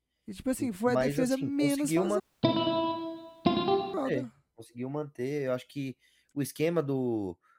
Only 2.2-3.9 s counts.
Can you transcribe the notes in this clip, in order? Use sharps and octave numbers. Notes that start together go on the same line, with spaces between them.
E4
E4
E4
F4
F4
G4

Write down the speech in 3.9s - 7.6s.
Manter, conseguiu manter. Eu acho que o esquema do